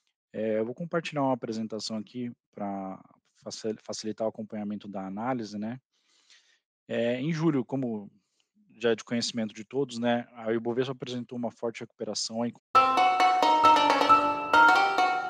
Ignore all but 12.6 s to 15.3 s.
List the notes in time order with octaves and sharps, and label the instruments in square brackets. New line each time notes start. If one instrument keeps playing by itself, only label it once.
[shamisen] C4 [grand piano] E6
[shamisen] F#4
F#4
D#4
[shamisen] D#4 [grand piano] E6
[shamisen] D4
C#4
D4
[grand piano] E6
[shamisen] D#4 [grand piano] F6
[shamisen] F#4
G4
F#4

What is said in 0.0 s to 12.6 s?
É, eu vou compartilhar uma apresentação aqui para facilitar o acompanhamento da análise, né? É, em julho, como já é de conhecimento de todos, né, a Ibovespa apresentou uma forte recuperação aí com